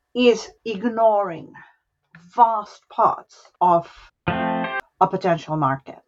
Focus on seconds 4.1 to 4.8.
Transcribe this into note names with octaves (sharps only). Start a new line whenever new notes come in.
F3 A3 C4
G4 C5